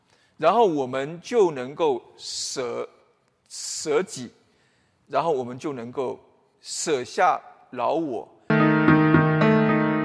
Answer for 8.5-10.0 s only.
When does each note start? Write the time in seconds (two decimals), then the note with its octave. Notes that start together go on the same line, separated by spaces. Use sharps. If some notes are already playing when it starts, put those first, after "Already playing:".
Already playing: D#3 A3
8.60 D#4
8.88 D#3
9.14 D#3
9.41 A3
9.69 D#4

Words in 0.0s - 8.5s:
然后我们就能够舍舍己。然后我们就能够舍下老我，